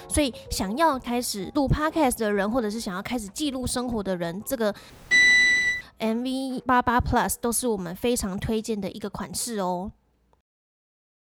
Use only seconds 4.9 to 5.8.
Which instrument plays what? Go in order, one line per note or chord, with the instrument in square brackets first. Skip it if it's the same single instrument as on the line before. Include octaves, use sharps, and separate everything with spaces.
[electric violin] B6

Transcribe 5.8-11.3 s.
MV88 Plus 都是我们非常推荐的一个款式哦。